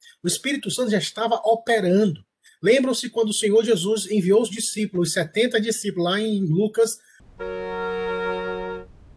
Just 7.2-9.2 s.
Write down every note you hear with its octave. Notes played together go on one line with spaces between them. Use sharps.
F#3 A#4